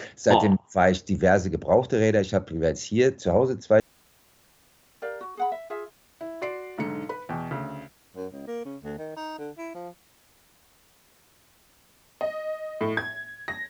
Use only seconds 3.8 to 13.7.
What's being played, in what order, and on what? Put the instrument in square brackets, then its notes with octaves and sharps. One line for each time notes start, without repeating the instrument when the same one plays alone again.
[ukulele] G4 A#4 D5 F5
F#4
G#4 F#5 B5
E5
F4 G#4 E5
[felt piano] E4
F#4 D5 C6 C7 D7
B1 G#2 D3 C#7
B4 B5
E2 B2 G5
D2 C#3
[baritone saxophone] F#2
C#2
A#3
C#3
D2
D#3
D#4
D3
E4
F3
[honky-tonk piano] D#5
A2
G#6
A#6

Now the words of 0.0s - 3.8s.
Seitdem oh. fahre ich diverse gebrauchte Räder. Ich habe jetzt hier zu Hause zwei.